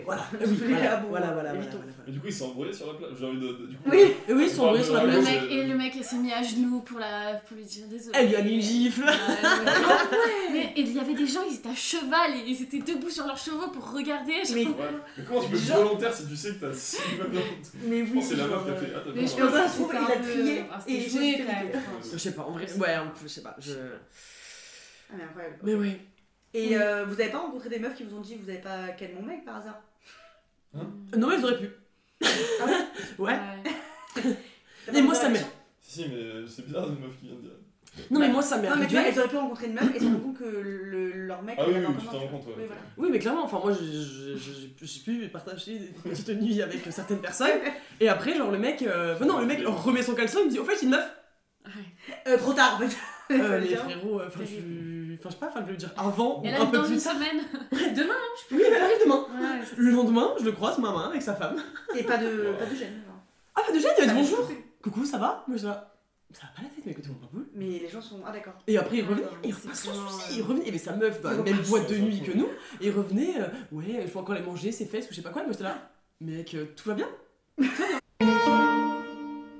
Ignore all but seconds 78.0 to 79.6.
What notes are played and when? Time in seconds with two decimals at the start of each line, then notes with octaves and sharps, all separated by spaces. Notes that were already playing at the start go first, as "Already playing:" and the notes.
78.20 A3 A#4
78.46 D4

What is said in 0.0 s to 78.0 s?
voilà, Dans oui, tous les voilà, bon, voilà, voilà, voilà, évitons. voilà, voilà. Et du coup, ils sont embrouillés sur la plage. J'ai envie de. de- Du coup, Oui. Et oui, ils sont envoyés sur la le plage. mec, et le mec il s'est mis à genoux pour, la, pour lui dire désolé. Elle lui a mis une gifle. Ouais. Mais il y avait des gens, ils étaient à cheval et ils étaient debout sur leurs chevaux pour regarder. Mais- pas comment tu peux être volontaire si tu sais que t'as 6 meufs dans Mais oui. c'est la meuf qui a fait. Ah, Mais pas je pense il a crié ah, et Je sais pas, en vrai, ouais, je sais pas. Ah, mais incroyable. Mais ouais. Et euh, vous avez pas rencontré des meufs qui vous ont dit vous avez pas quel mon mec par hasard? Non, mais ils auraient pu. Ah ouais? Ouais. Mais pas moi, ça m'est. Si, si, mais c'est bizarre une meuf qui vient de dire. Non, mais moi, ça m'est Non, mais tu vois, elles auraient pu rencontrer une meuf et se rendre compte que le- leur mec. Ah oui, oui, tu t'en rends compte, ouais. Oui, voilà. Oui, mais clairement, enfin, moi, j'ai- pu partager des petites nuits avec certaines personnes. Et après, genre, le mec. euh, bah non, le mec remet son caleçon, il me dit Au fait, une meuf. ouais. Euh, trop tard en fait. Euh, les frérots, euh, enfin, je. Enfin, je sais pas, enfin, je veux dire avant, ou un arrive peu dans plus une tard. semaine. Demain Oui, elle arrive demain. Ouais, Le lendemain, je le croise, maman, avec sa femme. Et pas de, pas de gêne. Ah, pas de gêne, il a dit Ah, bonjour. je- Coucou, ça va? Moi, je dis Ça va pas la tête, mais écoute, on va pas Mais les gens sont. Ah d'accord. Et après, il revenait, non, mais il c'est repasse sans souci, il revenait, il avait sa meuf dans la même boîte de nuit que nous, et il revenait, euh, ouais, je peux encore les manger, ses fesses, ou je sais pas quoi, et moi j'étais là, mec, euh, tout va bien